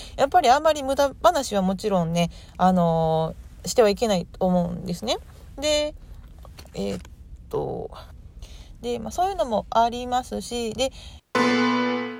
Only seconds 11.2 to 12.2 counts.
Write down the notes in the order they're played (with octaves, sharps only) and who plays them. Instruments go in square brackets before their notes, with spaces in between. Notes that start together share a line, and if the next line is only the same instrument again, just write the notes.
[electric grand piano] A#2 B3 A4 B4 C6